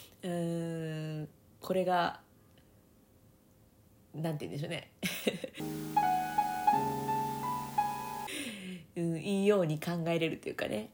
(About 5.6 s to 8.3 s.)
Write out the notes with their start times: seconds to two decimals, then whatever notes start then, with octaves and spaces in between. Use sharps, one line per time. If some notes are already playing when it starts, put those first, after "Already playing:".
Already playing: D#2 D#3 G#3
5.96 G#5
6.03 F#5
6.38 G#5
6.67 G#5
6.73 D#2 C#3 G#3 A5
7.08 A5
7.43 B5
7.78 G#5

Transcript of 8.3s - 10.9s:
うん、いいように考えれるというかね。